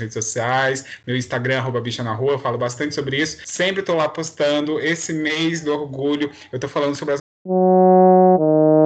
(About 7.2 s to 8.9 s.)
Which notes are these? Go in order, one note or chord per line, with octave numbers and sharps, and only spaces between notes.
F#3
D#3